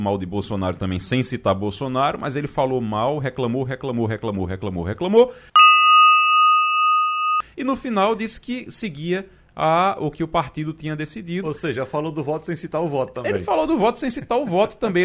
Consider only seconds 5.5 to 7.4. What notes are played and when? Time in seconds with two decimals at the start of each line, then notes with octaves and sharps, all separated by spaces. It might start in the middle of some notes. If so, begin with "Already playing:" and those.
5.56 D#6 E7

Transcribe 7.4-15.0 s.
e no final disse que seguia a o que o partido tinha decidido. Ou seja, falou do voto sem citar o voto também. Ele falou do voto sem citar o voto também.